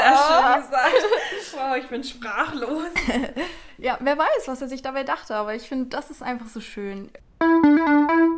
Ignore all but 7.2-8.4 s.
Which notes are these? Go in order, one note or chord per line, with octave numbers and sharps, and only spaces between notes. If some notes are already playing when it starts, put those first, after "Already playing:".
E4
D4
E4
D4
E4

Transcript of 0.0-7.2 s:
ist sehr schön gesagt. Wow, ich bin sprachlos. ja, wer weiß, was er sich dabei dachte, aber ich finde, das ist einfach so schön.